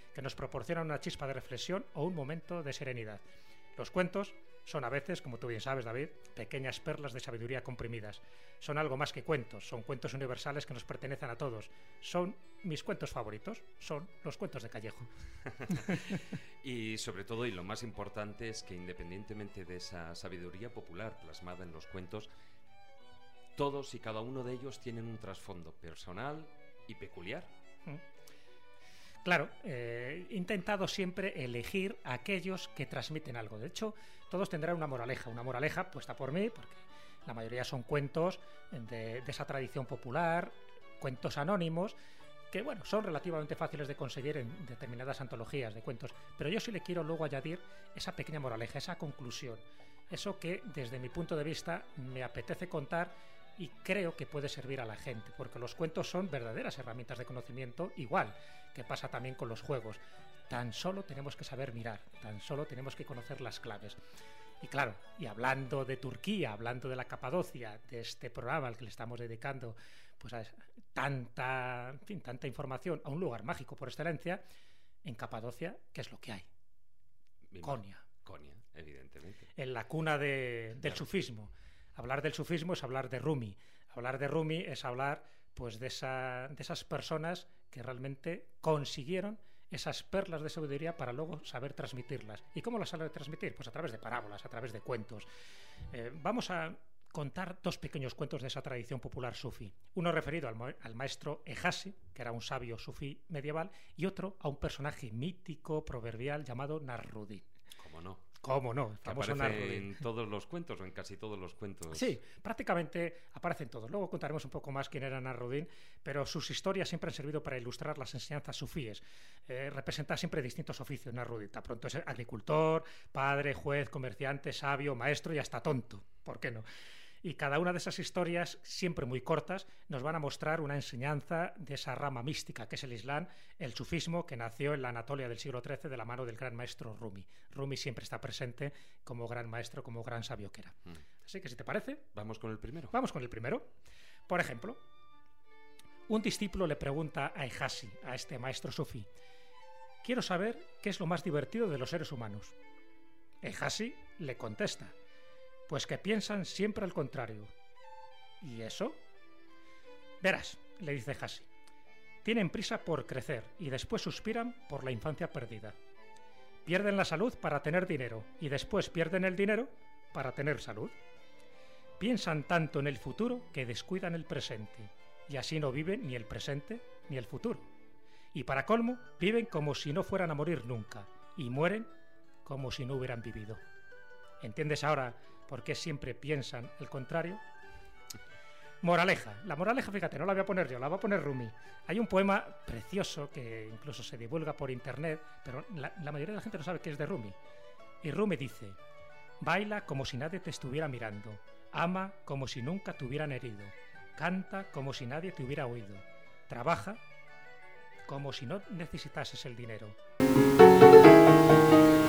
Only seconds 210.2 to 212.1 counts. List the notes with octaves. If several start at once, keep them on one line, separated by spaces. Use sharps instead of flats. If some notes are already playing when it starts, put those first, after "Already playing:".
Already playing: C#3 F#3 C4
C#3
F#3 F#4 A4
C#3 F#4 A4
A4
D#3 E4 G#4
D#3
D#3
D#4